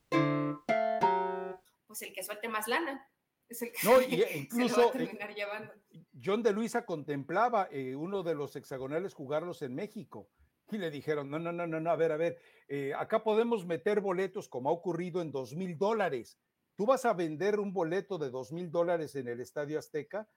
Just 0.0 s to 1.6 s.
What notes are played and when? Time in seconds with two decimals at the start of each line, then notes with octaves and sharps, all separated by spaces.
0.12 D3 E4 C5
0.69 A3 E5 F5
1.01 F#3 G4 F5 A#5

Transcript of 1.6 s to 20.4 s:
pues el que suelte más lana. Es el que no, incluso se va a terminar llevando. John de Luisa contemplaba eh, uno de los hexagonales jugarlos en México y le dijeron, no, no, no, no, no, a ver, a ver, eh, acá podemos meter boletos como ha ocurrido en dos mil dólares. ¿Tú vas a vender un boleto de dos mil dólares en el Estadio Azteca?